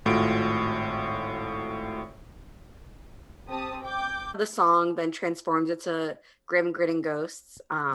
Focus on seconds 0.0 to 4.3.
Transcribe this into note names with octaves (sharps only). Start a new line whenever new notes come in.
G#1 A2 F4 F#4 D7
C4 G4 A5 D#6
G5 D6 G6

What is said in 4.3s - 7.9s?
the song then transformed into Grim Grinning Ghosts. Um